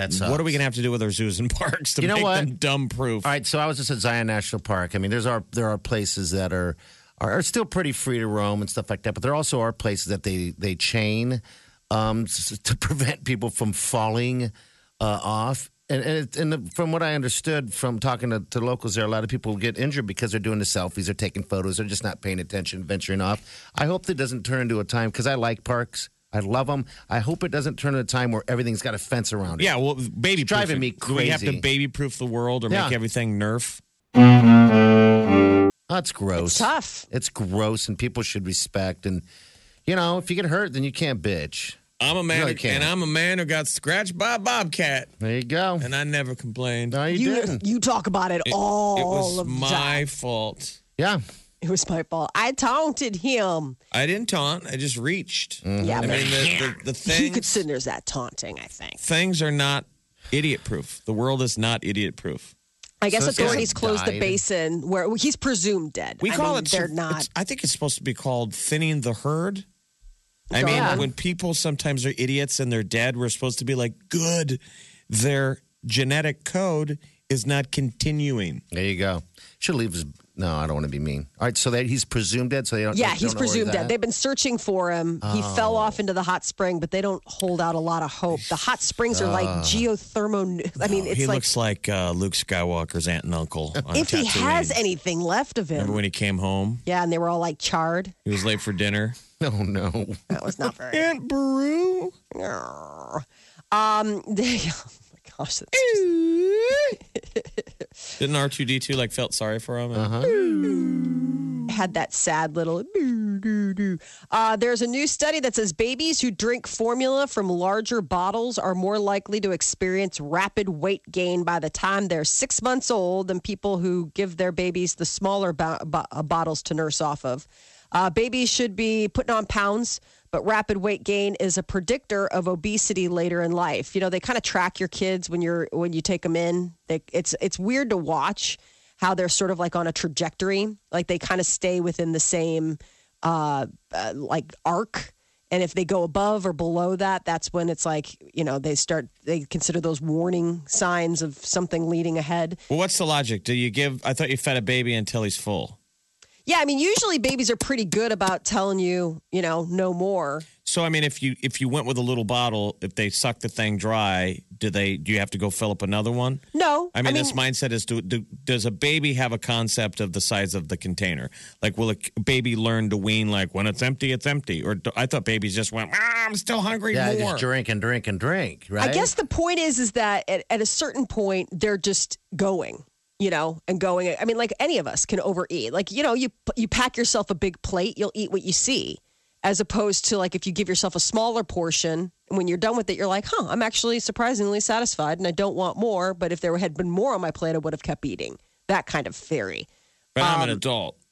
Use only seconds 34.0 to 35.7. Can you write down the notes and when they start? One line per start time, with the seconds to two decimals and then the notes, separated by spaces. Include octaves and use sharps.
34.15 B2 B3
34.44 A#2 A#3
34.72 A2 A3
35.29 G2 G3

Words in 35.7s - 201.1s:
Oh, That's gross. It's tough. It's gross, and people should respect. And you know, if you get hurt, then you can't bitch. I'm a man, Really who- can't. and I'm a man who got scratched by a bobcat, There you go. and I never complained. no, you, You, didn't. you talk about it, It, all it was of my time. fault. Yeah, It was my fault. I taunted him. I didn't taunt. I just reached. Mm-hmm. Yeah, I mean, the, the, the he things, considers that taunting, I think. things are not idiot proof. The world is not idiot proof. I guess So this guy authorities closed the basin where he's presumed dead. We I call mean, it. They're not. I think it's supposed to be called thinning the herd. I Go mean, on. when people sometimes are idiots and they're dead, we're supposed to be like, good. Their genetic code is not continuing. there you go. Should leave his. No, I don't want to be mean. All right, so that he's presumed dead. So they don't. Yeah, they he's don't know where presumed dead. at? They've been searching for him. He Oh. fell off into the hot spring, but they don't hold out a lot of hope. The hot springs are like geothermo. I mean, it's he like looks like uh, Luke Skywalker's aunt and uncle. On if he has anything left of him. Remember when he came home? yeah, and they were all like charred. He was late for dinner. Oh no. That was not very. Aunt Beru. Um, they, my gosh, that's Didn't R two D two like felt sorry for him? had that sad little. Uh, there's a new study that says babies who drink formula from larger bottles are more likely to experience rapid weight gain by the time they're six months old than people who give their babies the smaller bo- bo- uh, bottles to nurse off of. Uh, babies should be putting on pounds, but rapid weight gain is a predictor of obesity later in life. You know, they kind of track your kids when you're when you take them in. They, it's it's weird to watch how they're sort of like on a trajectory, like they kind of stay within the same uh, uh, like arc. And if they go above or below that, that's when it's like you know they start they consider those warning signs of something leading ahead. Well, what's the logic? Do you give? I thought you fed a baby until he's full. Yeah, I mean usually babies are pretty good about telling you you know no more. So I mean, if you if you went with a little bottle, if they suck the thing dry, do they? Do you have to go fill up another one? No, I mean, this mindset is: do, do, does a baby have a concept of the size of the container? Like, will a baby learn to wean? Like, when it's empty, it's empty. Or do, I thought babies just went, ah, "I'm still hungry Yeah, more." just drink and drink and drink, right? I guess the point is, is that at, at a certain point, they're just going, you know, and going. I mean, like any of us can overeat. Like, you know, you you pack yourself a big plate, you'll eat what you see, as opposed to like if you give yourself a smaller portion. When you're done with it, you're like, huh, I'm actually surprisingly satisfied, and I don't want more. But if there had been more on my plate, I would have kept eating. That kind of theory. But I'm an adult.